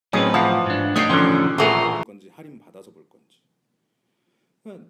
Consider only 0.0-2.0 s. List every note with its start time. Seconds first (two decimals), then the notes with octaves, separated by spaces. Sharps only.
0.13 A2 F#3 C4 C#4 D#4 G#4 B4
0.34 E3 F3 F5 F#5 A5
0.66 G#2 D4
0.96 B2 A3 D4 D#4 C#5 G5 D#6 C7
1.10 A1 D3 D#3 F3 C#4 C6 F#6
1.58 A#1 E3 A3 F4 F#4 G#4 A#4